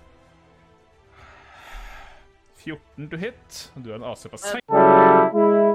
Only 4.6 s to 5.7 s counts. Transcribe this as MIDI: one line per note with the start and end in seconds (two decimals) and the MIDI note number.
4.72 5.24 49
4.72 5.24 54
4.72 5.24 55
4.72 5.24 64
4.72 5.24 69
5.34 5.71 56
5.34 5.71 64